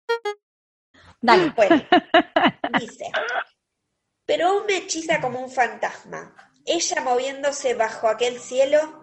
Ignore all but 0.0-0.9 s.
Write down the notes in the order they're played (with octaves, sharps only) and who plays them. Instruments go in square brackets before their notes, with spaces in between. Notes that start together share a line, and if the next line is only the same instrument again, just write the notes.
[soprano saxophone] A#4
G#4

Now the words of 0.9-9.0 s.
Dale. Bueno, dice, pero aún me hechiza como un fantasma, ella moviéndose bajo aquel cielo